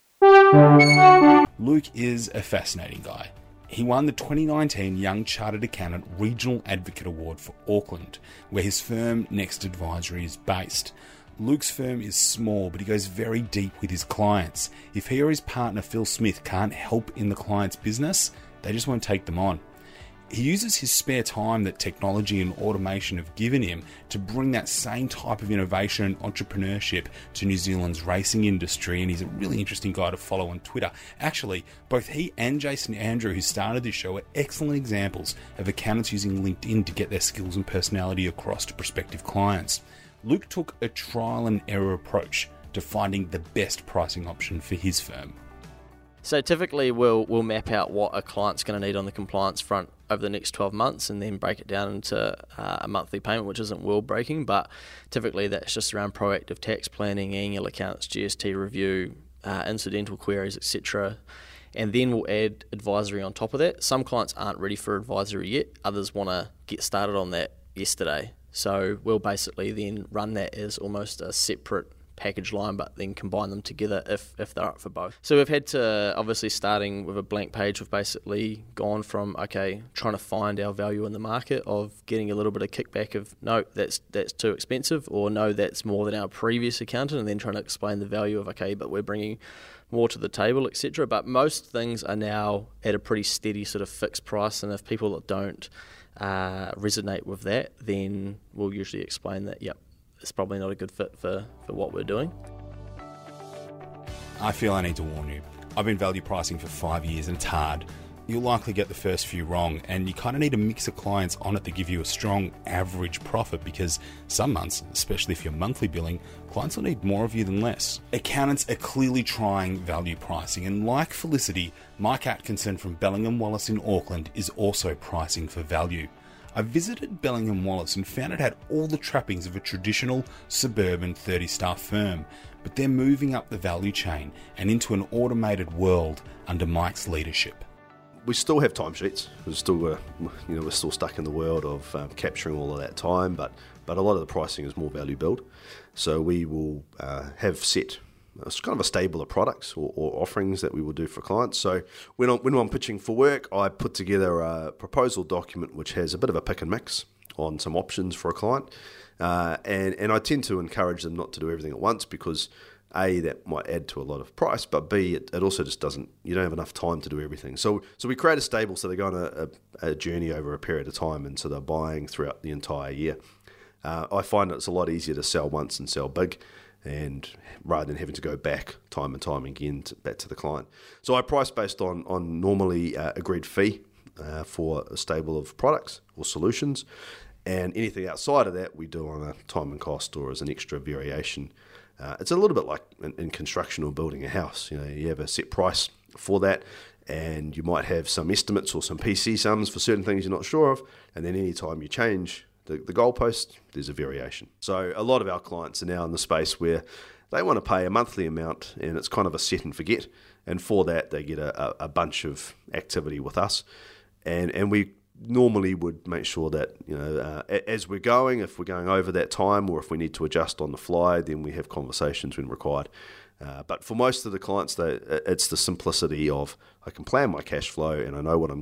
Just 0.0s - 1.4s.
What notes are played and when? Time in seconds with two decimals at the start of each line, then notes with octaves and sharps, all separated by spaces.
0.22 G4
0.52 D3
0.79 C#7
0.96 F#4
1.21 D4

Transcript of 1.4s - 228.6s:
Luke is a fascinating guy. He won the 2019 Young Chartered Accountant Regional Advocate Award for Auckland, where his firm nextAdvisory is based. Luke's firm is small, but he goes very deep with his clients. If he or his partner Phil Smith can't help in the client's business, they just won't take them on. He uses his spare time that technology and automation have given him to bring that same type of innovation and entrepreneurship to New Zealand's racing industry, and he's a really interesting guy to follow on Twitter. Actually, both he and Jason Andrew, who started this show, are excellent examples of accountants using LinkedIn to get their skills and personality across to prospective clients. Luke took a trial and error approach to finding the best pricing option for his firm. So typically we'll we'll map out what a client's going to need on the compliance front over the next 12 months and then break it down into uh, a monthly payment which isn't world breaking but typically that's just around proactive tax planning, annual accounts, GST review, uh, incidental queries, etc. And then we'll add advisory on top of that. Some clients aren't ready for advisory yet, others want to get started on that yesterday. So we'll basically then run that as almost a separate package line, but then combine them together if, if they're up for both. So we've had to, obviously, starting with a blank page, we've basically gone from, okay, trying to find our value in the market of getting a little bit of kickback of, no, that's, that's too expensive, or no, that's more than our previous accountant, and then trying to explain the value of, okay, but we're bringing more to the table, etc. But most things are now at a pretty steady sort of fixed price, and if people that don't, uh, resonate with that, then we'll usually explain that, yep, it's probably not a good fit for, for what we're doing. I feel I need to warn you. I've been value pricing for five years and it's hard. You'll likely get the first few wrong, and you kind of need a mix of clients on it to give you a strong average profit because some months, especially if you're monthly billing, clients will need more of you than less. Accountants are clearly trying value pricing, and like Felicity, Mike Atkinson from Bellingham Wallace in Auckland is also pricing for value. I visited Bellingham Wallace and found it had all the trappings of a traditional suburban 30 staff firm, but they're moving up the value chain and into an automated world under Mike's leadership. We still have timesheets. We're still, uh, you know, we're still stuck in the world of um, capturing all of that time, but but a lot of the pricing is more value build. So we will uh, have set it's kind of a stable of products or, or, offerings that we will do for clients. So when I'm, when I'm pitching for work, I put together a proposal document which has a bit of a pick and mix on some options for a client, uh, and and I tend to encourage them not to do everything at once because a that might add to a lot of price, but b it, it also just doesn't. You don't have enough time to do everything. So so we create a stable so they go on a, a, a journey over a period of time, and so they're buying throughout the entire year. Uh, I find it's a lot easier to sell once and sell big and rather than having to go back time and time again to, back to the client. So I price based on on normally uh, agreed fee uh, for a stable of products or solutions, and anything outside of that we do on a time and cost or as an extra variation. Uh, it's a little bit like in, in construction or building a house. You know, you have a set price for that, and you might have some estimates or some PC sums for certain things you're not sure of, and then any time you change the, the goalpost, there's a variation. So a lot of our clients are now in the space where they want to pay a monthly amount and it's kind of a set and forget. And for that, they get a, a bunch of activity with us. And, and we normally would make sure that you know uh, as we're going, if we're going over that time, or if we need to adjust on the fly, then we have conversations when required. Uh, but for most of the clients, they, it's the simplicity of I can plan my cash flow and I know what I'm